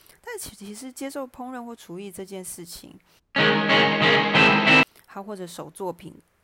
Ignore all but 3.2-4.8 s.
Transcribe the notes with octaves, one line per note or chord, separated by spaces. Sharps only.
D#3 G#3 C#4
D#3 G#3 C#4
D#3 G#3 C#4
D#3 G#3 C4 E4 A4
D#3 C4 E4 A4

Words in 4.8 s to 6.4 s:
他或者手作品，